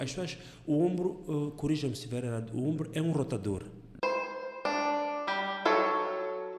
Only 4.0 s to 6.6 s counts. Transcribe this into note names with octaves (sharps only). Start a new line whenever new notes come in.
C5
D4
G3 G4
F#3 A4 C#5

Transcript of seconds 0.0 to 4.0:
As pessoas, o ombro, uh, corrija-me se estiver errado, o ombro é um rotador.